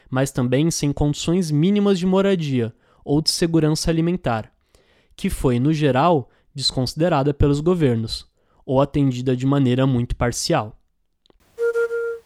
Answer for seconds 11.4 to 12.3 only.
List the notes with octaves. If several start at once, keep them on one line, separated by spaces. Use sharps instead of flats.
A#4
A#4
A#4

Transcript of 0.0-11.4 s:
mas também sem condições mínimas de moradia ou de segurança alimentar, que foi, no geral, desconsiderada pelos governos, ou atendida de maneira muito parcial.